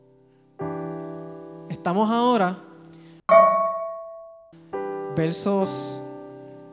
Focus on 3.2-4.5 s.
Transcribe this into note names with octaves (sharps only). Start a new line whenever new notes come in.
E5 C#6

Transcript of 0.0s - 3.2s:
estamos ahora,